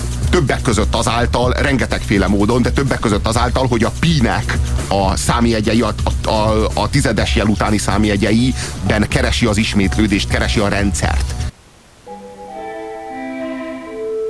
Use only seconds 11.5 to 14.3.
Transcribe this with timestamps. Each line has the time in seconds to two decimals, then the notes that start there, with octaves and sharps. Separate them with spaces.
12.06 G3 B4 G#5
12.48 E4 A4 G5
13.09 C4 E4
13.87 A4